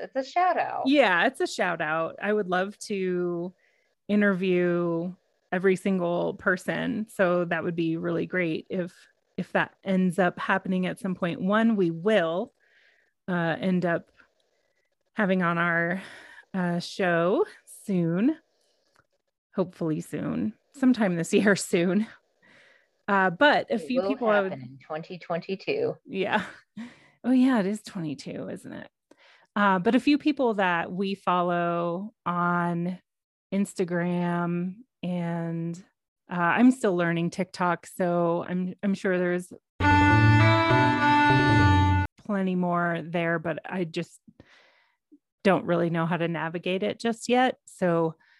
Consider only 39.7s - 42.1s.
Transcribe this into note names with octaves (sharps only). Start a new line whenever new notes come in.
F#2 D4
F#2
G2
A2
E4
B2 D4
D4
C3
B2
A2
F#2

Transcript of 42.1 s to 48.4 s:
plenty more there, but I just don't really know how to navigate it just yet. So